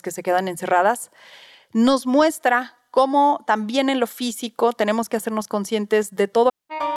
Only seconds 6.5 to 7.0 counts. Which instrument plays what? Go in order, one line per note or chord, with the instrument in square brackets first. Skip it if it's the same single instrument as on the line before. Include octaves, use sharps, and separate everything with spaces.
[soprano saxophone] D#4
[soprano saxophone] D4 [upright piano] A#5 D6